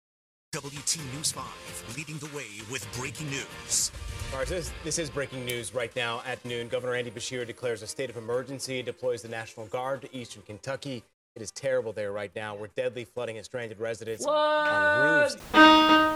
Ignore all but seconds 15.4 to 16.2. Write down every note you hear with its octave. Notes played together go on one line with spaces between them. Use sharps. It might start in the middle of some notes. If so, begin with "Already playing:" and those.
D#4